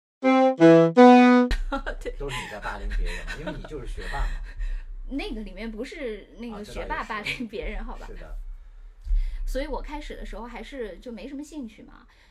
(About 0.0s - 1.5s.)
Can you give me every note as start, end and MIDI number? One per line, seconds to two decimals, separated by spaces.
0.24 0.48 60
0.60 0.85 52
0.97 1.41 59